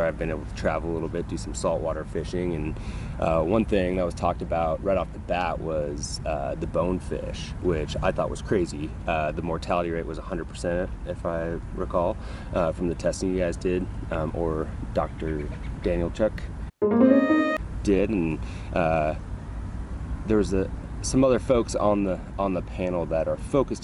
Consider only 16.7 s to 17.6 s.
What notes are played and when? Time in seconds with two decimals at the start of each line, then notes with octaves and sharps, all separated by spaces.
16.82 G#3
16.91 A#3
17.00 C4
17.10 C#4 D#5
17.29 D#4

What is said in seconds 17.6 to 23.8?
did. And uh, there was a, some other folks on the on the panel that are focused